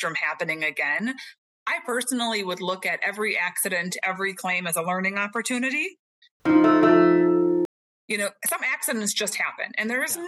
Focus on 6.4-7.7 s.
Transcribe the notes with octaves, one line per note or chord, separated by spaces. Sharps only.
F3 D#4
A3
F3 A3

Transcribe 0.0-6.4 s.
from happening again? I personally would look at every accident, every claim as a learning opportunity.